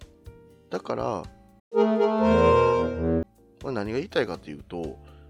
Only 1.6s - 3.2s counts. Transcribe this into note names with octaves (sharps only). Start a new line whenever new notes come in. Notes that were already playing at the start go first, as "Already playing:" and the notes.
A3 G#4 A#4
A3 G#4 A#4
E2 A#4 C5
B2
E2
E2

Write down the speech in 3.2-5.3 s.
これ何が言いたいかというと